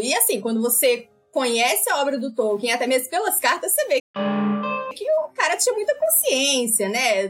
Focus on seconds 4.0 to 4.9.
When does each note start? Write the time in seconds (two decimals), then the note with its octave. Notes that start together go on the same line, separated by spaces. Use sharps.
4.16 D3 G#3 D5
4.63 C5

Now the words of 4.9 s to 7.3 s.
que o cara tinha muita consciência, né?